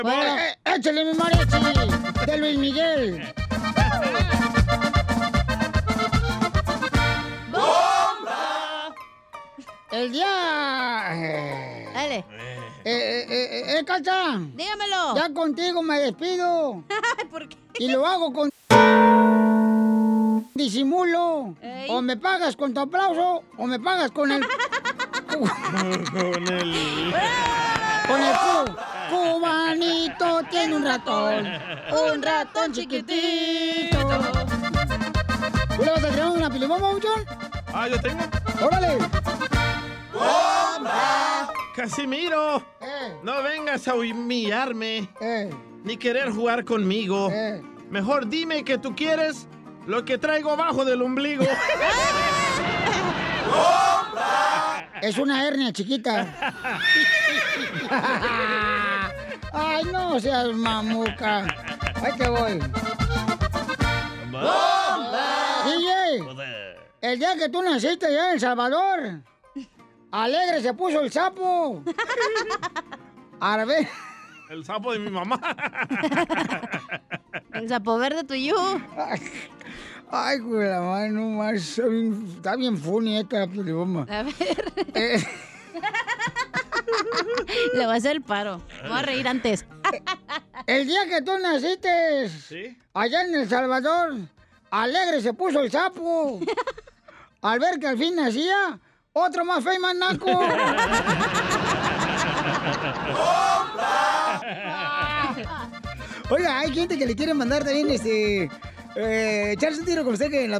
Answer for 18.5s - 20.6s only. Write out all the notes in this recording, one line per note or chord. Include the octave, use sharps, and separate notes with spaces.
A3 D4 A#4 B4